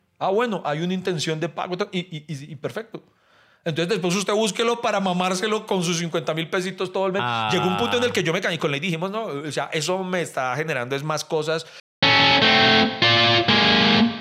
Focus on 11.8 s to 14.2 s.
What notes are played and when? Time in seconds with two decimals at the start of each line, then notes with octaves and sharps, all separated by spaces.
12.03 C#4 A4
12.42 A3 C4
13.02 F4 D5
13.49 G#3 A#3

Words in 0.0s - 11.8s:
Ah, bueno, hay una intención de pago y perfecto. Entonces después usted búsquelo para mamárselo con sus 50 mil pesitos todo el mes. Ah. Llegó un punto en el que yo me caí con él y dijimos, no, o sea, eso me está generando es más cosas.